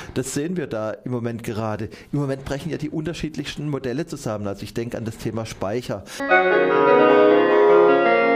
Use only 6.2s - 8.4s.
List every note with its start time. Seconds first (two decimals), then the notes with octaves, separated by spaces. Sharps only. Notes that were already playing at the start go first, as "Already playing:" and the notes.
Already playing: C#4
6.29 F#3 D#5 F#5
6.49 D#3 F4 G#4
6.69 C#3 C#4
6.86 B3 C#4
6.98 D#4
7.07 C#3
7.27 F3
7.47 C#3
7.66 F3
7.86 C#4
8.05 A#3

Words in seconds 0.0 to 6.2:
Das sehen wir da im Moment gerade. Im Moment brechen ja die unterschiedlichsten Modelle zusammen. Also ich denke an das Thema Speicher.